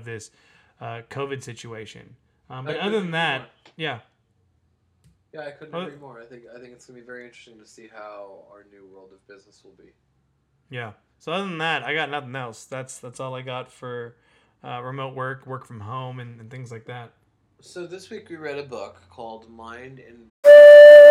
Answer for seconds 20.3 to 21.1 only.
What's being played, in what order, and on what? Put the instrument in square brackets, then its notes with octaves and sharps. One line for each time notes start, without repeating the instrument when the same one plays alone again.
[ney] D5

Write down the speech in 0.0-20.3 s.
this uh, COVID situation. Um, but other than that, yeah. Yeah, I couldn't agree more. I think I think it's gonna be very interesting to see how our new world of business will be. Yeah. So other than that, I got nothing else. That's that's all I got for uh, remote work, work from home, and, and things like that. So this week we read a book called Mind and